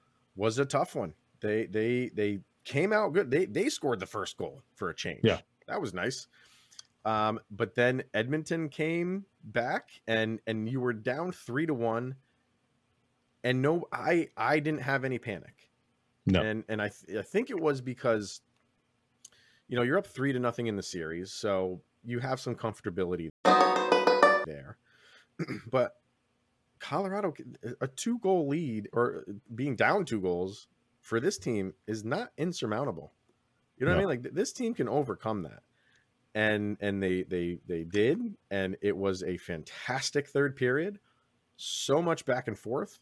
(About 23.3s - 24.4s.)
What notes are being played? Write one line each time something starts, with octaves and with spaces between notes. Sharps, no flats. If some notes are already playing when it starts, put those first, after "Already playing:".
F#3 B3 D#4 C5
C#5
C5
B4
B4
D5